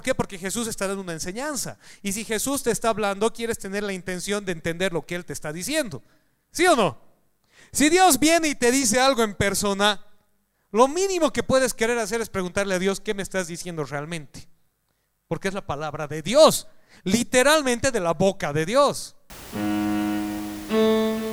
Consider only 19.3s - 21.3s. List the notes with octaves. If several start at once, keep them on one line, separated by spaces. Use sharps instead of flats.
G#2
A3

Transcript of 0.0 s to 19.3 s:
qué? Porque Jesús está dando una enseñanza. Y si Jesús te está hablando, quieres tener la intención de entender lo que Él te está diciendo. ¿Sí o no? Si Dios viene y te dice algo en persona, lo mínimo que puedes querer hacer es preguntarle a Dios qué me estás diciendo realmente. Porque es la palabra de Dios, literalmente de la boca de Dios.